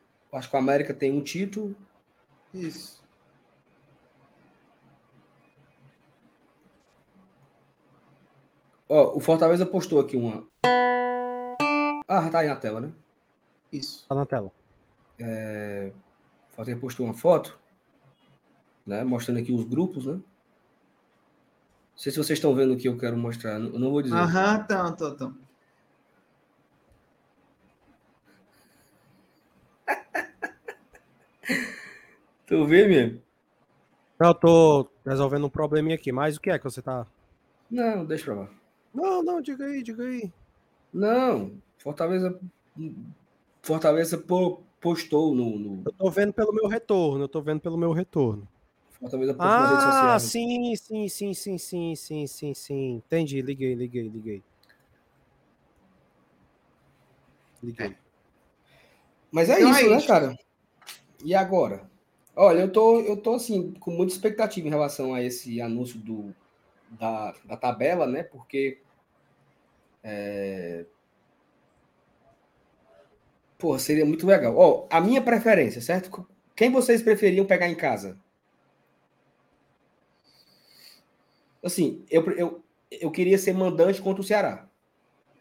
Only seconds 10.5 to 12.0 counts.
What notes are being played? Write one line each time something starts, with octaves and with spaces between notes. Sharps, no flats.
B3
D4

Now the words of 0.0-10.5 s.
Acho que o América tem um título. isso. Ó, o Fortaleza postou aqui uma.